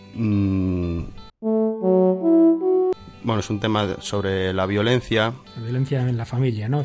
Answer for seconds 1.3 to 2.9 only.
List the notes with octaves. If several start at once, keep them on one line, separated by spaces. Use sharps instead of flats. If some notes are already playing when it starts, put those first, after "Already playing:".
A3
F#3
E4
F#4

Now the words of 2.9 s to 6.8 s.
bueno, es un tema sobre la violencia. La violencia en la familia, ¿no?